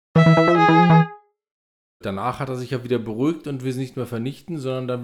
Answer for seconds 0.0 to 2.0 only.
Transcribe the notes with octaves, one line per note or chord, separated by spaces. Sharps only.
E3 E5
E3
E3
F3
E3 G#4
E3
F3
E3